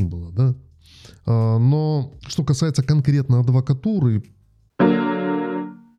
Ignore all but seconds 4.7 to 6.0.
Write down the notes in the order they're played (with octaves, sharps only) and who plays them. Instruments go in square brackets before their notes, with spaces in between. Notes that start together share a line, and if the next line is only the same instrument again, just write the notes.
[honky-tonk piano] D3 F#3 A#3